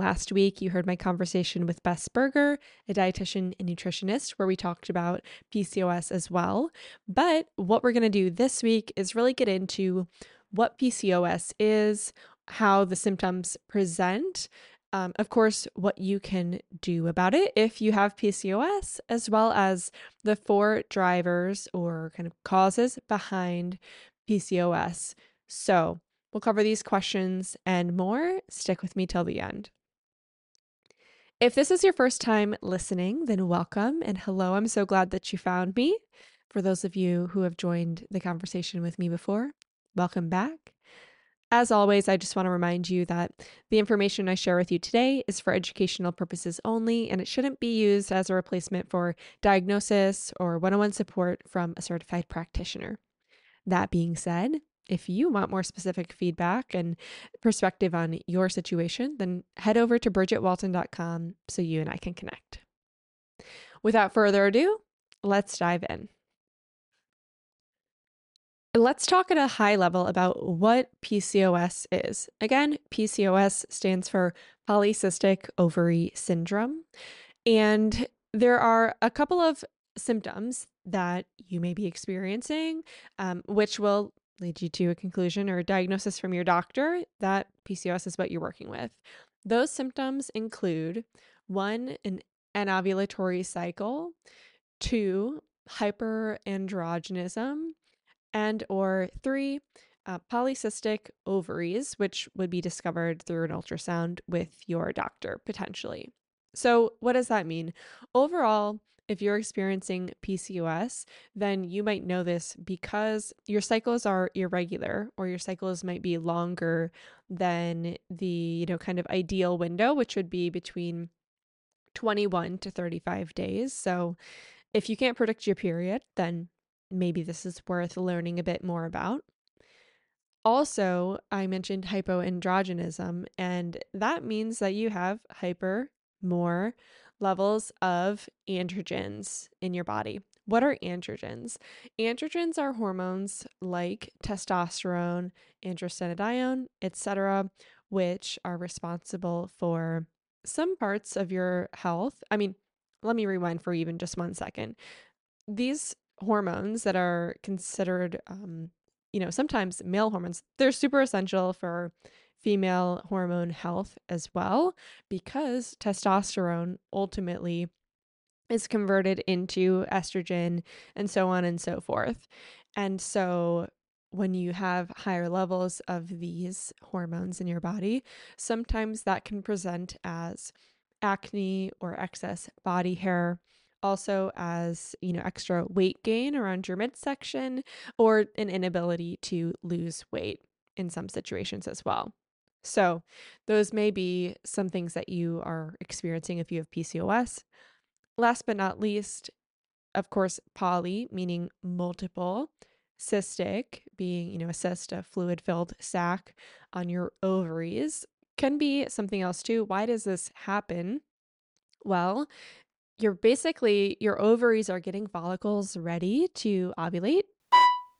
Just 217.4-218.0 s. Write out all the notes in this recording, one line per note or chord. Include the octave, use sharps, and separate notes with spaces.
B5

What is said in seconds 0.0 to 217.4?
last week, you heard my conversation with Bess Berger, a dietitian and nutritionist, where we talked about PCOS as well. But what we're going to do this week is really get into what PCOS is, how the symptoms present, um, of course, what you can do about it if you have PCOS, as well as the four drivers or kind of causes behind PCOS. So, we'll cover these questions and more. Stick with me till the end. If this is your first time listening, then welcome and hello. I'm so glad that you found me. For those of you who have joined the conversation with me before, welcome back. As always, I just want to remind you that the information I share with you today is for educational purposes only, and it shouldn't be used as a replacement for diagnosis or one on one support from a certified practitioner. That being said, if you want more specific feedback and perspective on your situation, then head over to bridgetwalton.com so you and I can connect. Without further ado, let's dive in. Let's talk at a high level about what PCOS is. Again, PCOS stands for polycystic ovary syndrome. And there are a couple of symptoms that you may be experiencing, um, which will lead you to a conclusion or a diagnosis from your doctor that PCOS is what you're working with. Those symptoms include one, an anovulatory cycle, two, hyperandrogenism, and or three, uh, polycystic ovaries, which would be discovered through an ultrasound with your doctor potentially. So, what does that mean? Overall, if you're experiencing PCOS, then you might know this because your cycles are irregular or your cycles might be longer than the, you know, kind of ideal window, which would be between 21 to 35 days. So, if you can't predict your period, then maybe this is worth learning a bit more about. Also, I mentioned hypoandrogenism, and that means that you have hyper, more levels of androgens in your body. What are androgens? Androgens are hormones like testosterone, androstenedione, etc., which are responsible for some parts of your health. I mean, let me rewind for even just one second. These hormones that are considered, um, you know, sometimes male hormones, they're super essential for female hormone health as well because testosterone ultimately is converted into estrogen and so on and so forth. And so when you have higher levels of these hormones in your body, sometimes that can present as acne or excess body hair also as, you know, extra weight gain around your midsection or an inability to lose weight in some situations as well. So, those may be some things that you are experiencing if you have PCOS. Last but not least, of course, poly, meaning multiple, cystic, being, you know, a cyst, a fluid filled sac on your ovaries, can be something else too. Why does this happen? Well, you're basically your ovaries are getting follicles ready to ovulate